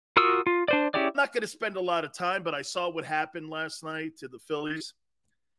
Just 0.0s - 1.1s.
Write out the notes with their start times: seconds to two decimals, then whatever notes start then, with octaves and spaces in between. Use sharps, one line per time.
0.17 F4 F#4 A#4 D#6 E6
0.47 F4
0.68 D4 C5 D5
0.94 C#4 E4 G4 G#4 D5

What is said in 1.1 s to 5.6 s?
not going to spend a lot of time, but I saw what happened last night to the Phillies.